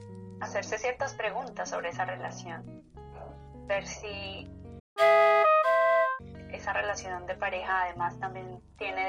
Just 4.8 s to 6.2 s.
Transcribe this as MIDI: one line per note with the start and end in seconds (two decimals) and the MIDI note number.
4.99 5.39 68
4.99 5.43 76
5.44 5.61 75
5.64 6.13 72
5.64 6.03 76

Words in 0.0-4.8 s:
hacerse ciertas preguntas sobre esa relación, ver si